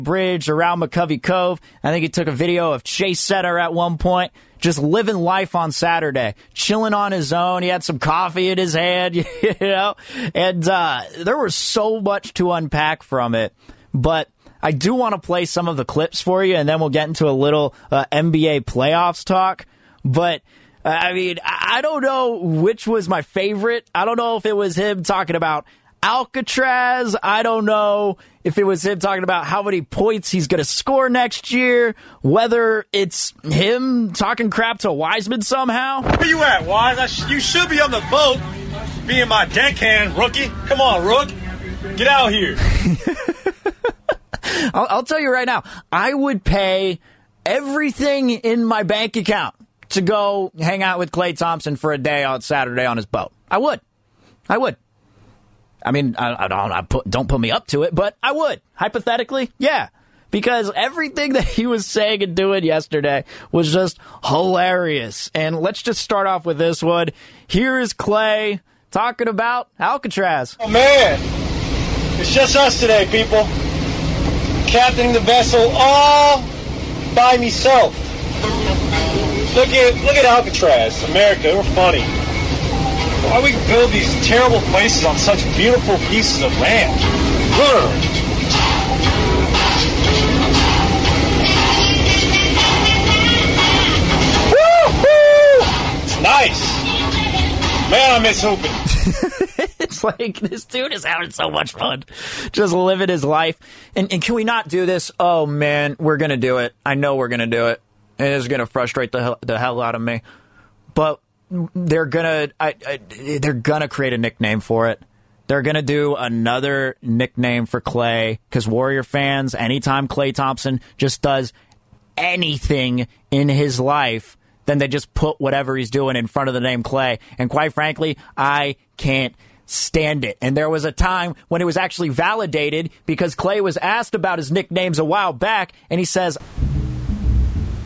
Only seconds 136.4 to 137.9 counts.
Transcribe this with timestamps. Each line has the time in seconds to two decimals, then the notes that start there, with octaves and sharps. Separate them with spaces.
136.57 C#2 C3
136.75 B1
137.09 G#3
137.24 B1 G#2
137.40 F2
137.56 A1 F2